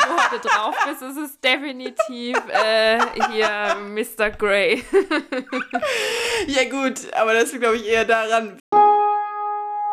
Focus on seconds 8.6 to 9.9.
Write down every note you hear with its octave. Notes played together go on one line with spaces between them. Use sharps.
G#4 G#5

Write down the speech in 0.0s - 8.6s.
du heute drauf bist, ist es definitiv äh, hier Mr. Grey. Ja gut, aber das liegt, glaube ich, eher daran,